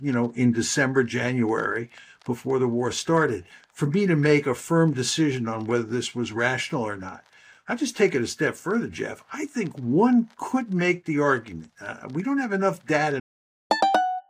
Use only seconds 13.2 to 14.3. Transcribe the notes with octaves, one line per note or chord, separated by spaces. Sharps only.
A5
G5
F#5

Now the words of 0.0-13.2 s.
you know, in December, January, before the war started, for me to make a firm decision on whether this was rational or not. I'll just take it a step further, Jeff. I think one could make the argument. Uh, we don't have enough data